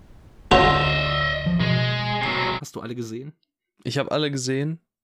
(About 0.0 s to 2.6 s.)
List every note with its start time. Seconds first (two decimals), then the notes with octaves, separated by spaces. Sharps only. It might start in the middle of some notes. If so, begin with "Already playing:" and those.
0.51 D2 C#4 F4 F#4 D#5 E5
1.46 F3
1.60 B2 G#3
2.21 C3 F#3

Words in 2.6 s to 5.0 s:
Hast du alle gesehen? Ich habe alle gesehen.